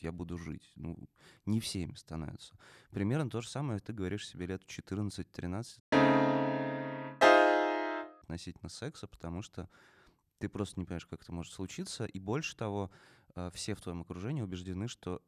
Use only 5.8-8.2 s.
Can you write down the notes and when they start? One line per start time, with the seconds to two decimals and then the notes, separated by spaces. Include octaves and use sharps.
5.92 C#3 A3 C4 D#4
7.21 D#4 F4 G#4 C5 D#5 E5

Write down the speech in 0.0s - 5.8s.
я буду жить. Ну, не всеми становятся. Примерно то же самое ты говоришь себе лет 14-13